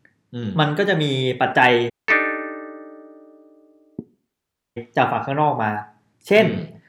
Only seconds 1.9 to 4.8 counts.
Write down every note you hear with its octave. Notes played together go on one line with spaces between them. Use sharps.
D4 D#4 G4 A4